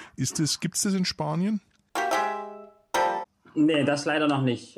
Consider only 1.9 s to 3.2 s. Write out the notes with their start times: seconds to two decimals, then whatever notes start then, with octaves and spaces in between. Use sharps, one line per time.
1.95 A#3 F#4 G4
2.11 G#3 G4 E5
2.94 F3 G3 A#3 A4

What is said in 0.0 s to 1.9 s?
Ist das, gibt's das in Spanien?